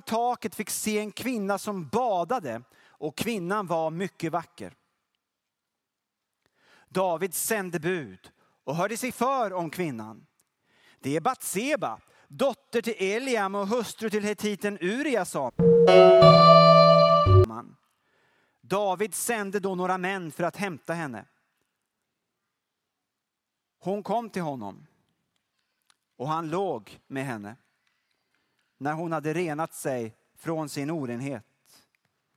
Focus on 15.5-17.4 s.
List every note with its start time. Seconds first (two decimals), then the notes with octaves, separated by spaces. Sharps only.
15.59 F3 A#4
15.87 F#3 E5
16.22 E3 D5
17.26 G2 F#4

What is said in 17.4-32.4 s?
man. David sände då några män för att hämta henne. Hon kom till honom och han låg med henne när hon hade renat sig från sin orenhet.